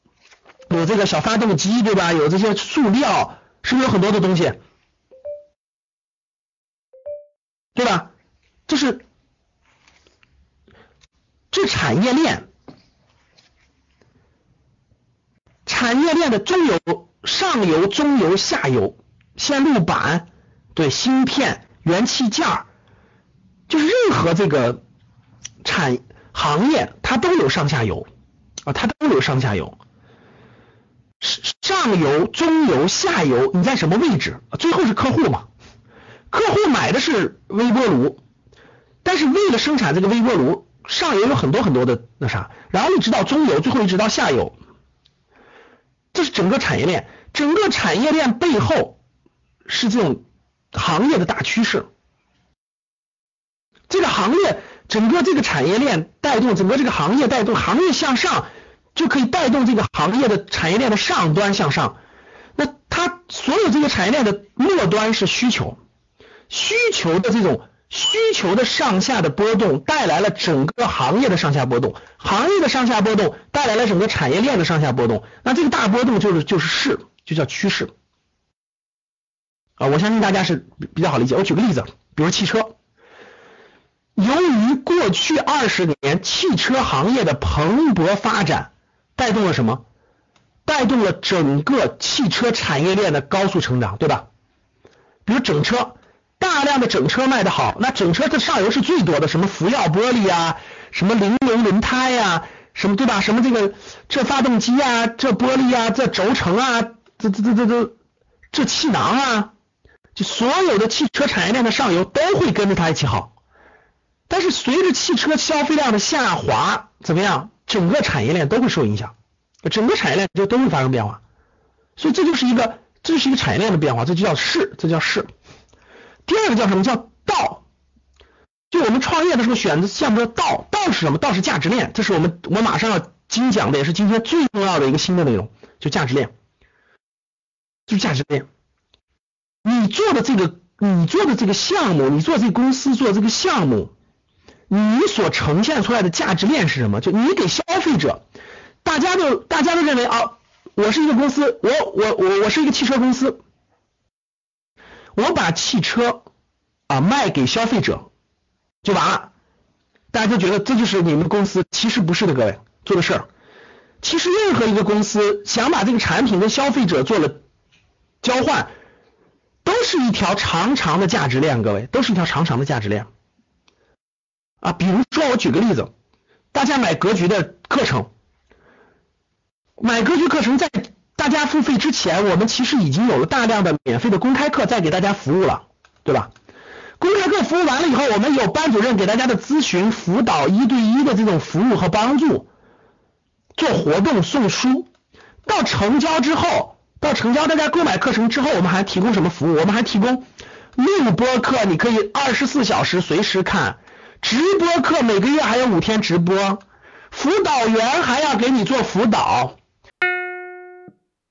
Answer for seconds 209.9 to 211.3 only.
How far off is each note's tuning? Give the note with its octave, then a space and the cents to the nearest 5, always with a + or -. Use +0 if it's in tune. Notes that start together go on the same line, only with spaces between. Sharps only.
F#4 -45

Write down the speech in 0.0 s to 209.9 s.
有这个小发动机，对吧？有这些塑料，是不是有很多的东西？对吧？这是这产业链，产业链的中游、上游、中游、下游，线路板、对芯片、元器件，就是任何这个产行业，它都有上下游啊，它都有上下游。上游、中游、下游，你在什么位置？最后是客户嘛？客户买的是微波炉，但是为了生产这个微波炉，上游有很多很多的那啥，然后一直到中游，最后一直到下游，这是整个产业链。整个产业链背后是这种行业的大趋势，这个行业整个这个产业链带动整个这个行业带动行业向上，就可以带动这个行业的产业链的上端向上。那它所有这个产业链的末端是需求。需求的这种需求的上下的波动，带来了整个行业的上下波动，行业的上下波动带来了整个产业链的上下波动，那这个大波动就是就是势，就叫趋势啊！我相信大家是比较好理解。我举个例子，比如汽车，由于过去二十年汽车行业的蓬勃发展，带动了什么？带动了整个汽车产业链的高速成长，对吧？比如整车。量的整车卖的好，那整车的上游是最多的，什么福耀玻璃啊，什么玲珑轮胎呀，什么对吧？什么这个这发动机啊，这玻璃啊，这轴承啊，这这这这这这气囊啊，就所有的汽车产业链的上游都会跟着它一起好。但是随着汽车消费量的下滑，怎么样？整个产业链都会受影响，整个产业链就都会发生变化。所以这就是一个，这就是一个产业链的变化，这就叫势，这叫势。这个叫什么叫道？就我们创业的时候选择项目叫道，道是什么？道是价值链，这是我们我马上要精讲的，也是今天最重要的一个新的内容，就价值链，就价值链。你做的这个，你做的这个项目，你做这个公司做这个项目，你所呈现出来的价值链是什么？就你给消费者，大家都大家都认为啊，我是一个公司，我我我我是一个汽车公司。我把汽车啊卖给消费者就完了，大家就觉得这就是你们公司，其实不是的，各位做的事儿。其实任何一个公司想把这个产品跟消费者做了交换，都是一条长长的价值链，各位都是一条长长的价值链啊。比如说我举个例子，大家买格局的课程，买格局课程在。大家付费之前，我们其实已经有了大量的免费的公开课在给大家服务了，对吧？公开课服务完了以后，我们有班主任给大家的咨询辅导、一对一的这种服务和帮助，做活动送书。到成交之后，到成交大家购买课程之后，我们还提供什么服务？我们还提供录播课，你可以二十四小时随时看；直播课每个月还有五天直播，辅导员还要给你做辅导。